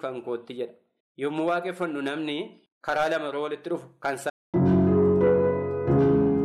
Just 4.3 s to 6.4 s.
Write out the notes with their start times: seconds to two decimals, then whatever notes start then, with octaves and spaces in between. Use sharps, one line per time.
4.54 F#2 C#3 F#3 E4
4.87 G#4
5.21 B4
5.87 E2 C#3 G#3 G#4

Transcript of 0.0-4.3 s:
kan kootti jedha yommuu waaqeffannu namni karaa lama yeroo walitti dhufu